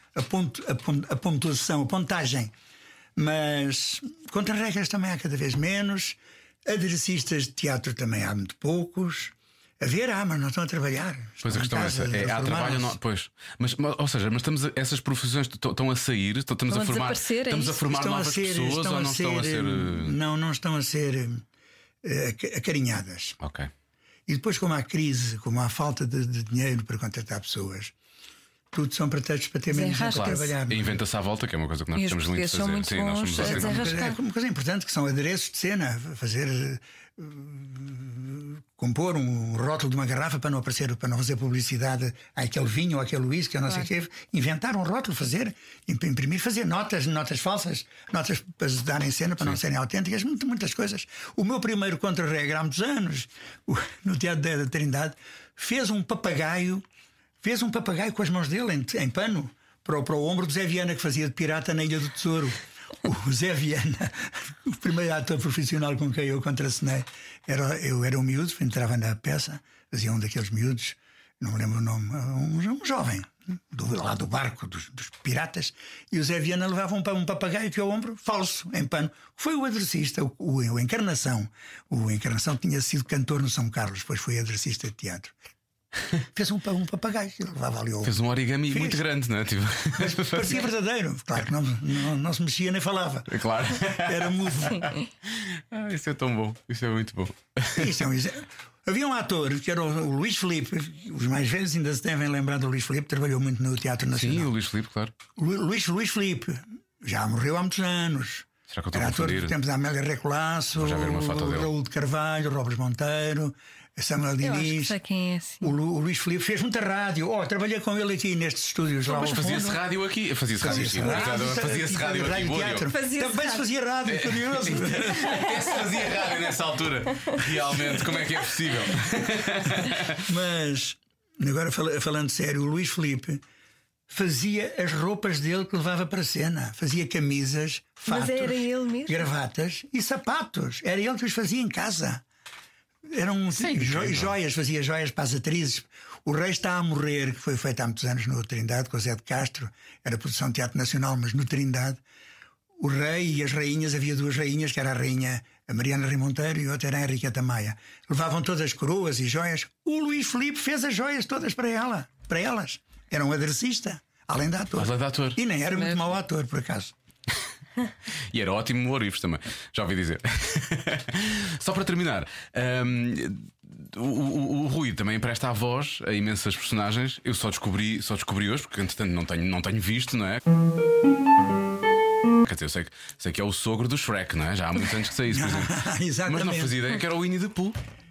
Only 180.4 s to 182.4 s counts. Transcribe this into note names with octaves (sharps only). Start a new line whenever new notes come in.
E3
A#4
C#4
A5
G2
G3
A4
A#3